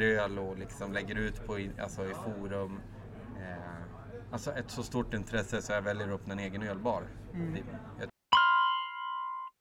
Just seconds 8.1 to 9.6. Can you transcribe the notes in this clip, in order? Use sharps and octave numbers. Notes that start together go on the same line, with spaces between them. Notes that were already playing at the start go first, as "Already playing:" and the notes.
B5 C6 F6